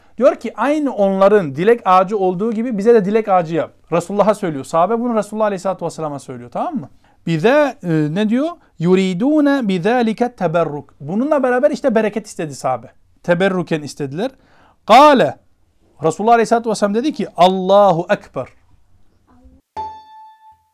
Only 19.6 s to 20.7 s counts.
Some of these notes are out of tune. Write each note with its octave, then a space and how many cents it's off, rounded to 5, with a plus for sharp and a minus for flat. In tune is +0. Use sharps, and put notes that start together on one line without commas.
A5 -15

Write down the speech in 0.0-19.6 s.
Diyor ki aynı onların dilek ağacı olduğu gibi bize de dilek ağacı yap. Resulullah'a söylüyor. Sahabe bunu Resulullah Aleyhisselatü Vesselam'a söylüyor tamam mı? Bize e, ne diyor? Yuridune bizalike teberruk. Bununla beraber işte bereket istedi sahabe. Teberruken istediler. Kale Resulullah Aleyhisselatü Vesselam dedi ki Allahu Ekber.